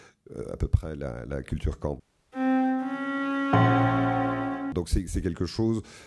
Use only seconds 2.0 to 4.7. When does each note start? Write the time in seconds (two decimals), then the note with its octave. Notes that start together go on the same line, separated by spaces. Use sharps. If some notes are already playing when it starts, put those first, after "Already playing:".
2.34 C4
2.83 C#4
3.53 A#1 F#5 C6